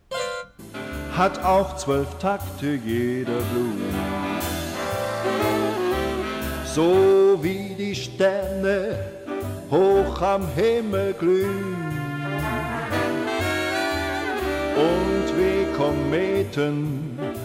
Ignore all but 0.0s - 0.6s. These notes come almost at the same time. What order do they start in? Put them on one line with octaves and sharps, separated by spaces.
C5 F5 B4 D5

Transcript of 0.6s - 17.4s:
hat auch zwölf Takte jeder Blues. So wie die Sterne hoch am Himmel glühen und wie Kometen